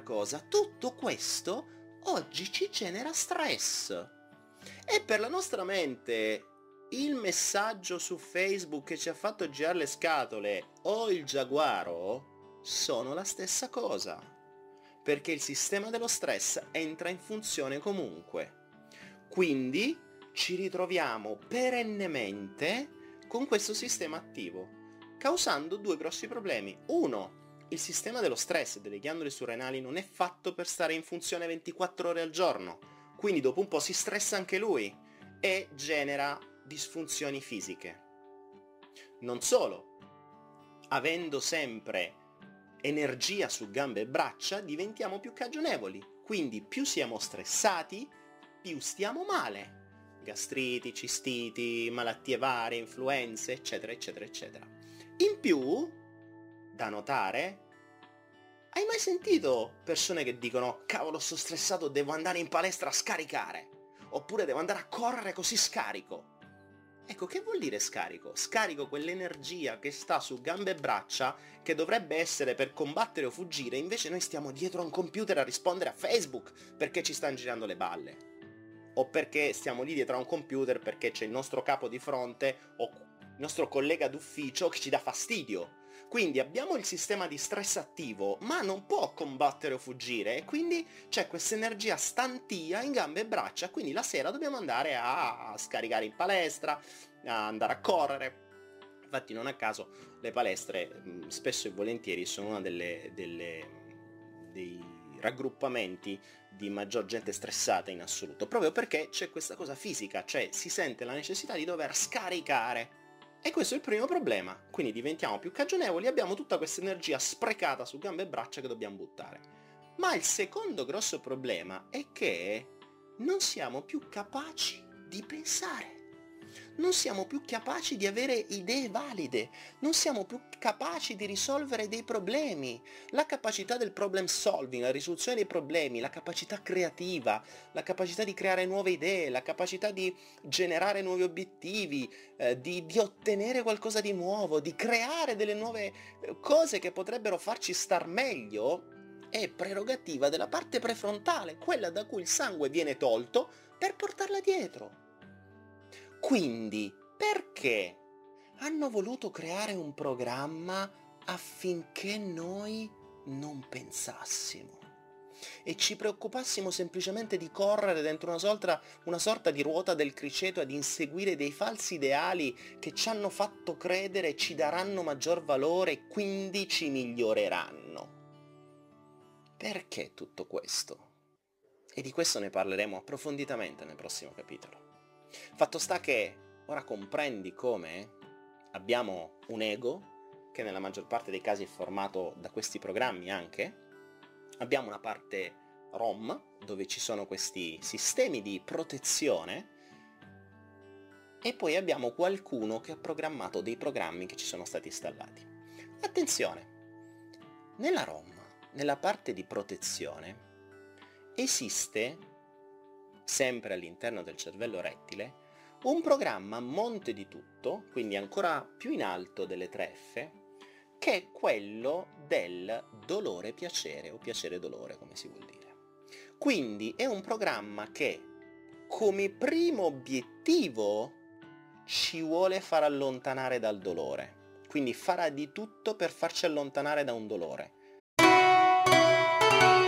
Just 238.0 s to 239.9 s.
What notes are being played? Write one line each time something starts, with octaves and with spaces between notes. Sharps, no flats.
E4
F#4
F#4
E4
A4
G4
F#4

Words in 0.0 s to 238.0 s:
cosa. Tutto questo oggi ci genera stress. E per la nostra mente il messaggio su Facebook che ci ha fatto girare le scatole o il giaguaro sono la stessa cosa. Perché il sistema dello stress entra in funzione comunque. Quindi ci ritroviamo perennemente con questo sistema attivo, causando due grossi problemi. Uno, il sistema dello stress delle ghiandole surrenali non è fatto per stare in funzione 24 ore al giorno, quindi dopo un po' si stressa anche lui e genera disfunzioni fisiche. Non solo, avendo sempre energia su gambe e braccia diventiamo più cagionevoli, quindi più siamo stressati, più stiamo male. Gastriti, cistiti, malattie varie, influenze, eccetera, eccetera, eccetera. In più, da notare, hai mai sentito persone che dicono cavolo sto stressato, devo andare in palestra a scaricare? Oppure devo andare a correre così scarico? Ecco, che vuol dire scarico? Scarico quell'energia che sta su gambe e braccia, che dovrebbe essere per combattere o fuggire, invece noi stiamo dietro a un computer a rispondere a Facebook perché ci stanno girando le balle. O perché stiamo lì dietro a un computer perché c'è il nostro capo di fronte o il nostro collega d'ufficio che ci dà fastidio. Quindi abbiamo il sistema di stress attivo, ma non può combattere o fuggire, e quindi c'è questa energia stantia in gambe e braccia, quindi la sera dobbiamo andare a scaricare in palestra, a andare a correre. Infatti non a caso le palestre spesso e volentieri sono una delle, delle dei raggruppamenti di maggior gente stressata in assoluto, proprio perché c'è questa cosa fisica, cioè si sente la necessità di dover scaricare e questo è il primo problema, quindi diventiamo più cagionevoli e abbiamo tutta questa energia sprecata su gambe e braccia che dobbiamo buttare. Ma il secondo grosso problema è che non siamo più capaci di pensare. Non siamo più capaci di avere idee valide, non siamo più capaci di risolvere dei problemi. La capacità del problem solving, la risoluzione dei problemi, la capacità creativa, la capacità di creare nuove idee, la capacità di generare nuovi obiettivi, eh, di, di ottenere qualcosa di nuovo, di creare delle nuove eh, cose che potrebbero farci star meglio, è prerogativa della parte prefrontale, quella da cui il sangue viene tolto per portarla dietro. Quindi, perché hanno voluto creare un programma affinché noi non pensassimo e ci preoccupassimo semplicemente di correre dentro una sorta, una sorta di ruota del criceto ad inseguire dei falsi ideali che ci hanno fatto credere ci daranno maggior valore e quindi ci miglioreranno. Perché tutto questo? E di questo ne parleremo approfonditamente nel prossimo capitolo. Fatto sta che ora comprendi come abbiamo un ego, che nella maggior parte dei casi è formato da questi programmi anche, abbiamo una parte ROM, dove ci sono questi sistemi di protezione, e poi abbiamo qualcuno che ha programmato dei programmi che ci sono stati installati. Attenzione, nella ROM, nella parte di protezione, esiste sempre all'interno del cervello rettile, un programma a monte di tutto, quindi ancora più in alto delle tre F, che è quello del dolore-piacere o piacere-dolore, come si vuol dire. Quindi è un programma che come primo obiettivo ci vuole far allontanare dal dolore. Quindi farà di tutto per farci allontanare da un dolore.